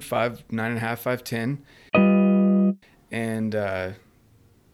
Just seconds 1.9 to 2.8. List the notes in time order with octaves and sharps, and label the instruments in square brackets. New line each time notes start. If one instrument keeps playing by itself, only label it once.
[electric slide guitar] G3 F4 B4 D#5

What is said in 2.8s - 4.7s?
And uh,